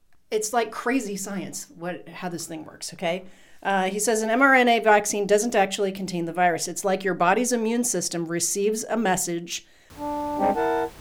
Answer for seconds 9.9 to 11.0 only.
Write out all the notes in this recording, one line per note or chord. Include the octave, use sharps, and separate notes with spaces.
D4
G3 G#3 C4 D4 D#4 G4
E4 A#4 F#5 A5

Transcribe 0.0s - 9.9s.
it's like crazy science what how this thing works, okay? Uh, he says an mRNA vaccine doesn't actually contain the virus. It's like your body's immune system receives a message